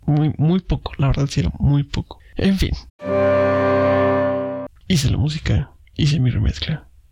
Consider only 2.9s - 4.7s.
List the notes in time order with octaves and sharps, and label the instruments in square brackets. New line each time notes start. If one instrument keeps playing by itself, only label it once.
[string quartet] G2 C3 G3 [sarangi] D5